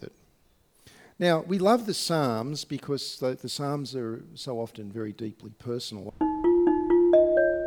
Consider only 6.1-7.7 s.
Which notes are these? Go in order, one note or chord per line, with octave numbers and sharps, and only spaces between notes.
D#4
F4
D#4
F4
D#5
C#5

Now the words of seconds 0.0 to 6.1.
it? Now, we love the Psalms because the, the Psalms are so often very deeply personal,